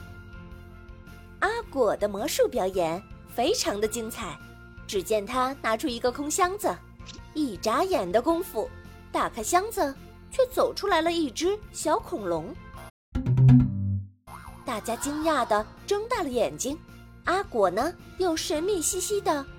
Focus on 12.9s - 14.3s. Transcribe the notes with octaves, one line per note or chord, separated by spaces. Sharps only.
C4
B2
C3
B3
G2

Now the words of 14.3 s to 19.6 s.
大家惊讶的睁大了眼睛。阿果呢，又神秘兮兮的